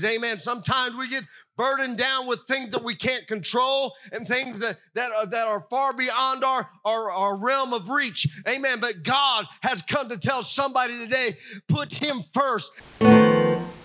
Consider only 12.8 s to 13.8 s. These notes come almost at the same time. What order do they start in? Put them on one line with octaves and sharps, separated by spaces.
A3 B3 D#3 F3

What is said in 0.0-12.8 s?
Amen. Sometimes we get burdened down with things that we can't control and things that, that, are, that are far beyond our, our, our realm of reach. Amen. But God has come to tell somebody today, put him first.